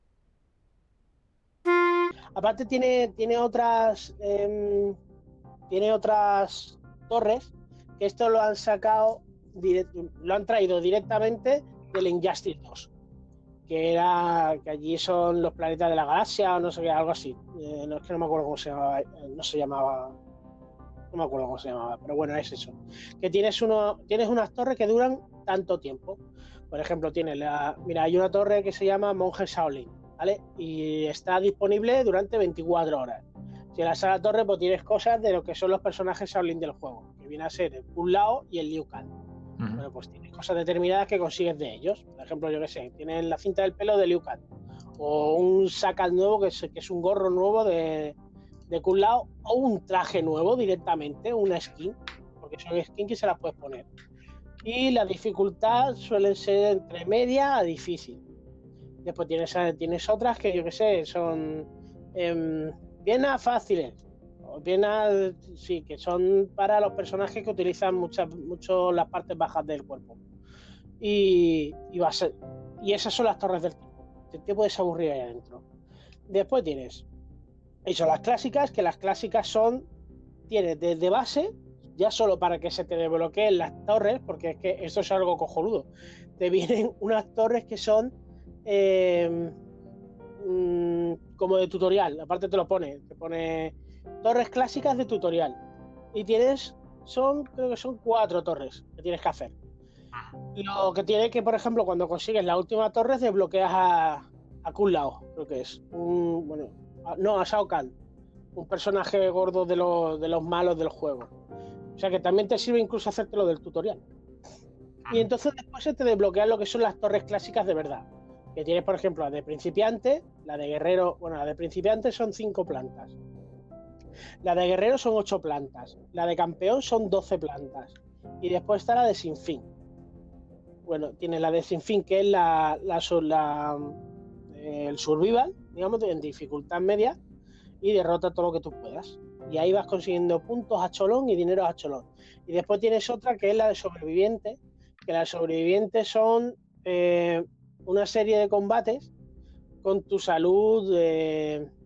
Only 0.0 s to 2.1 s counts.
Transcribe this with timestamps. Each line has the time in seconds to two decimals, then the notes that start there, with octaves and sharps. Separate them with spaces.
1.65 F4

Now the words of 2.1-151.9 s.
Aparte tiene, tiene otras em, tiene otras torres que esto lo han sacado lo han traído directamente del Injustice 2 que era que allí son los planetas de la galaxia o no sé qué, algo así. Eh, no es que no me acuerdo cómo se llamaba, eh, no se llamaba, no me acuerdo cómo se llamaba, pero bueno, es eso. Que tienes uno, tienes unas torres que duran tanto tiempo. Por ejemplo, tiene la. Mira, hay una torre que se llama Monje Shaolin, ¿vale? Y está disponible durante 24 horas. Si la sala torre, pues tienes cosas de lo que son los personajes Shaolin del juego, que viene a ser un Lao y el Liu Kang. Bueno, pues tienes cosas determinadas que consigues de ellos. Por ejemplo, yo qué sé, tienes la cinta del pelo de Liu Kang. O un sacal nuevo que es, que es un gorro nuevo de, de Kun Lao. O un traje nuevo directamente, una skin. Porque son skins que se las puedes poner. Y la dificultad suele ser entre media a difícil. Después tienes, tienes otras que yo qué sé, son eh, bien fáciles bien sí, que son para los personajes que utilizan muchas, mucho las partes bajas del cuerpo. Y, y, a ser, y esas son las torres del tiempo. Te, puedes aburrir ahí adentro. Después tienes, eso, las clásicas, que las clásicas son, tienes desde base, ya solo para que se te desbloqueen las torres, porque es que esto es algo cojonudo. Te vienen unas torres que son eh, mm, como de tutorial, aparte te lo pone, te pone torres clásicas de tutorial. Y tienes, son, creo que son cuatro torres que tienes que hacer. Lo que tiene que, por ejemplo, cuando consigues la última torre, desbloqueas a, a Kun Lao, creo que es. Un, bueno, no, a Shao Kahn, un personaje gordo de, de los malos del juego. O sea que también te sirve incluso hacerte lo del tutorial. Y entonces después se te desbloquean lo que son las torres clásicas de verdad. Que tienes, por ejemplo, la de principiante, la de guerrero. Bueno, la de principiante son cinco plantas. La de guerrero son 8 plantas. La de campeón son 12 plantas. Y después está la de sinfín. Bueno, tiene la de sinfín, que es la, la, el survival, digamos, en dificultad media. Y derrota todo lo que tú puedas. Y ahí vas consiguiendo puntos a cholón y dinero a cholón. Y después tienes otra que es la de sobreviviente. Que las sobrevivientes son eh, una serie de combates con tu salud eh,